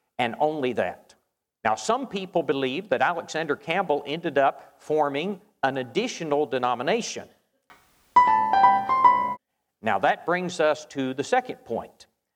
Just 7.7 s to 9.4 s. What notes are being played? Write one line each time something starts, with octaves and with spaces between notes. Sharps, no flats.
B5
A5
G5
B5
C6
B5